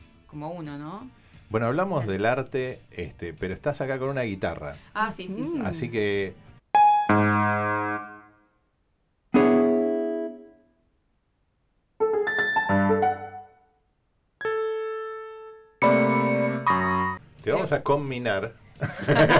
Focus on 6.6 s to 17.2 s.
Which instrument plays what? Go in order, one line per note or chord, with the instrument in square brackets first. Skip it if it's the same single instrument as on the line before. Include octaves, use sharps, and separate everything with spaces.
[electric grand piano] G#5
G#2
[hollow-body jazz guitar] B3 D4 E4 G#4 C#5
[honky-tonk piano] A4
G#4
A6
A6
A5
G2
A4
F#5
[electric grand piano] A4 G#6
[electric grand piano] C3 A3 A#3 [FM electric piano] D5 B5 C#7
[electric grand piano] F#2 D#6 [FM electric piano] B5 C#6 A#6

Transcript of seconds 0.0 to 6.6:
como uno, ¿no? Bueno, hablamos del arte, este, pero estás acá con una guitarra. Ah, sí, sí, sí. Mm. Así que